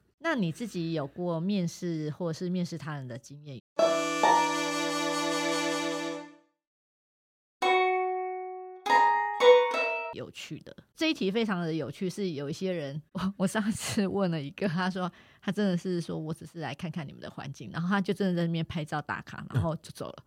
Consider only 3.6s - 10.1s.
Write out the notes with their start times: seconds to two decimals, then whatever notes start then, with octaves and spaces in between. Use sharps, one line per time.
3.79 E3 D4 E5
4.23 A5 A#5
7.62 F#4 C#6
8.86 G#4 A#5
9.40 B4 A#5 C#6
9.71 A#4 E5